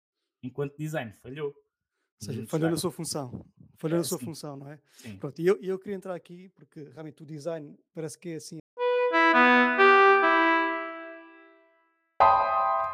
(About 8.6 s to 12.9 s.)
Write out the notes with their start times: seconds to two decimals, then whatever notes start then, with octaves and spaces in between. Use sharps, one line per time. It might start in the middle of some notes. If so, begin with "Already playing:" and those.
8.79 B4
9.12 E4
9.34 B3
9.79 G4
10.23 E4
12.20 E5 G5 A5 B5 C6 D#6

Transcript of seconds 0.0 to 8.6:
Enquanto design falhou. Ou seja, falhou na sua função. Falhou é, na sua sim. função, não é? Sim. Pronto, e eu, eu queria entrar aqui porque realmente o design parece que é assim